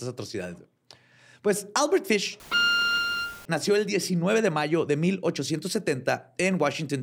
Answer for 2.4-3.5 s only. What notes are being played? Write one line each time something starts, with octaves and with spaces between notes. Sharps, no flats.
F6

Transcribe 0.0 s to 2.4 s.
estas atrocidades. Pues Albert Fish